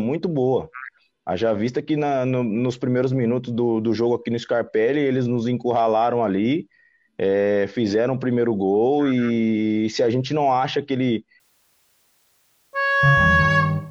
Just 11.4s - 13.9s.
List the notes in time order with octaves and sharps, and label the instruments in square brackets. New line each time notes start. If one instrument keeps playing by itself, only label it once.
[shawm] C#5
[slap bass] C#3
E2 D#3 G3
G2 D#3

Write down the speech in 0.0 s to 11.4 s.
muito boa. Haja vista que na, no, nos primeiros minutos do, do jogo aqui no Scarpelli, eles nos encurralaram ali, é, fizeram o primeiro gol e se a gente não acha aquele,